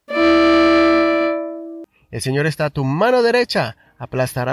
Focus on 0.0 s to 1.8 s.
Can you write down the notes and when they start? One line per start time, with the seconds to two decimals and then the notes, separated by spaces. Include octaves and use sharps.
0.12 E4 D5